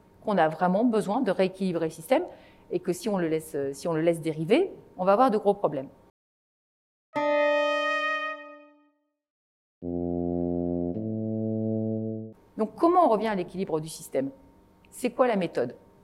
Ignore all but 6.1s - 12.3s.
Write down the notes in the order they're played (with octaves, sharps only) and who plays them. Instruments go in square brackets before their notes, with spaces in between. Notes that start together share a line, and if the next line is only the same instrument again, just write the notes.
[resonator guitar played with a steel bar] D4 [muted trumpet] D#5
[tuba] F2
A2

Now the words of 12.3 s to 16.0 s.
Donc, comment on revient à l'équilibre du système? C'est quoi la méthode?